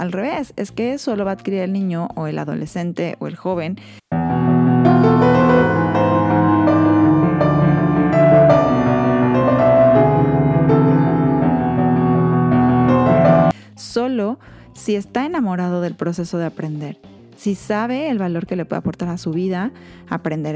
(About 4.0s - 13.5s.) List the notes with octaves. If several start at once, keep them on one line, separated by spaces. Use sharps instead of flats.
E2
B2
E2
B2
E2 F4
B2 A4
E2 B4
B2 C5
B4
G#2
E3
G#2 C5
E3
G#2
E3
G#2 D5
E3
D2
D3 F3
D2 D5
D3 F3
D2
D3 F3
D2 E5
D3 F3
C2 D5
B2
C2
B2
C2
C5
B2
D5
C2 E5
B2
D2 G#4
C3 E3
D2
C3 E3
D2 A4
C3 E3
D2
C3 E3
E2
B2
E2
B2
E2
B2
E2
B2
E2 C5
D3 F3 E5
E2 D5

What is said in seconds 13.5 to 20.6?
solo si está enamorado del proceso de aprender si sabe el valor que le puede aportar a su vida, aprender.